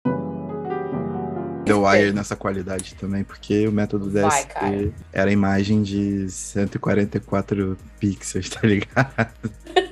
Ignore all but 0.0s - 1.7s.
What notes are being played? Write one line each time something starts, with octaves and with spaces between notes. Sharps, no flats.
F#2 C#3 E3 G3 A#3 B4
G#4
F#4
G4
F#2 C#3 E3 G3 A#3 G4
F#4
F4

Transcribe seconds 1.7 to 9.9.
The Wire bem. nessa qualidade também, porque o método Vai, DSP cara. era imagem de 144 pixels, tá ligado?